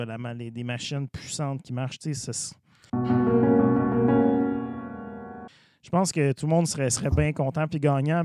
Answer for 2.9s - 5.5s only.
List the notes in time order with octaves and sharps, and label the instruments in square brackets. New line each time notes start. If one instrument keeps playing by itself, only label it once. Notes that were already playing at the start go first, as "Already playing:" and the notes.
[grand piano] B2
B2
A#3
C#4
B2
B2
A#3
C#4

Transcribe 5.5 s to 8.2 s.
je pense que tout le monde serait, serait bien content puis gagnant.